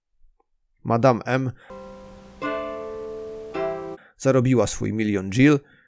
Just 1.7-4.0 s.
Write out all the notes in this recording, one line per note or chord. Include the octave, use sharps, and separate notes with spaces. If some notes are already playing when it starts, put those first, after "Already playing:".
Already playing: G3 C5
A3 D4 C5
E3 G3 E4 G4 C5